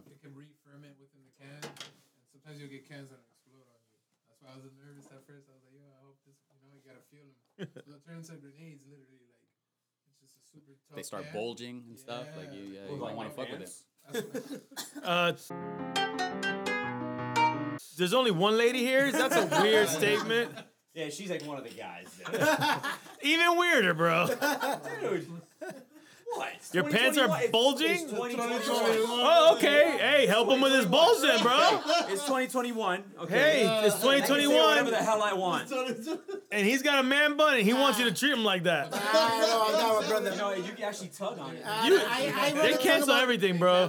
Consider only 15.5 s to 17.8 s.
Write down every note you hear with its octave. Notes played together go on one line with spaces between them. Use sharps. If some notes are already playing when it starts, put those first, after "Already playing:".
Already playing: C#3 F3
G#3
C4
G4 A4
C4
F#4
G3
G4
G3
B3 G#4
B2
D#4
B2
D#4 A#4
D3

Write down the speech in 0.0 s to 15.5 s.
it can re-ferment within the can, and sometimes you'll get cans that explode on you. That's why I was nervous at first. I was like, yo, I hope this. You know, you gotta feel them. so they'll turn into grenades, literally. Like it's just a super tough. They start can. bulging and stuff. Like you, yeah, you Like don't want to my fuck with it. pants? That's what, Uh,